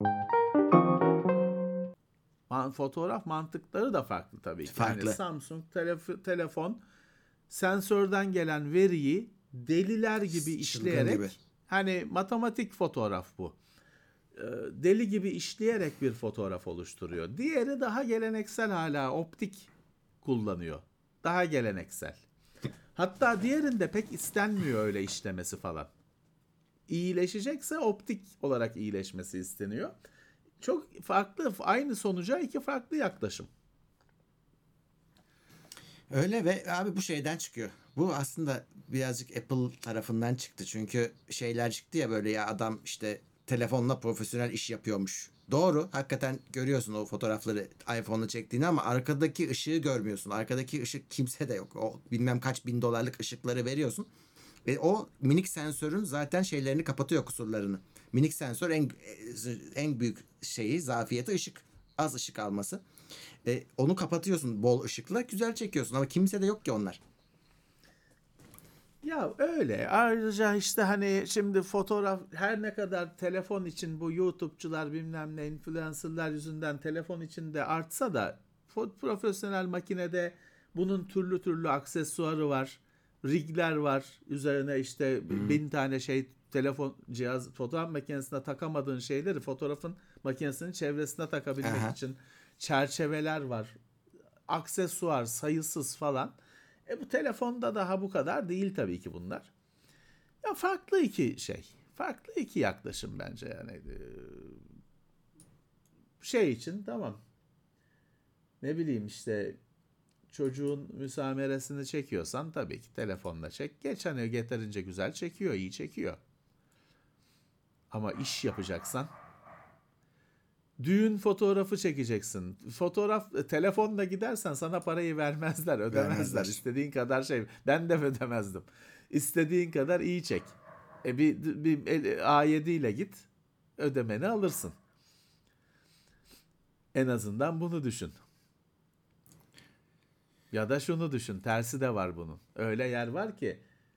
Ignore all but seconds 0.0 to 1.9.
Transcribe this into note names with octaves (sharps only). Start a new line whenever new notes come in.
G#2 G5
A#4 A#5
D4 G4
D#3 F3 C4 C#6 D#6
E3 C#4 F#4 A#4
F#3 C5